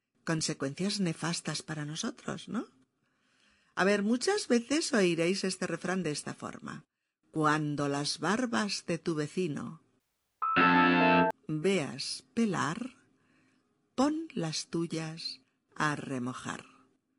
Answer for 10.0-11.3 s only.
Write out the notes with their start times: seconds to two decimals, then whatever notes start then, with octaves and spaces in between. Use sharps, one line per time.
10.42 C6 D#6 E6
10.57 F2 A4 F#5 G#6
10.73 D4 A5
11.00 A#4 E5 A5
11.12 G6